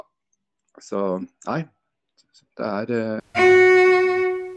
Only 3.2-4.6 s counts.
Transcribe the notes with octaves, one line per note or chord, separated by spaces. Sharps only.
F#4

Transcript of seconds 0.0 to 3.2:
da. Så nei, Det er,